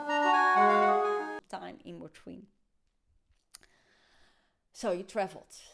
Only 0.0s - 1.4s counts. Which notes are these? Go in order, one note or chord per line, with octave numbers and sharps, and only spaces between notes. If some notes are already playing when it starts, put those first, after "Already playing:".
Already playing: D4
A#5
F#4 A#5
G#5
G#3 F#5
F5
F#5
G#4
G#5
D#4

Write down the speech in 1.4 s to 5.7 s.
time in between. So you traveled.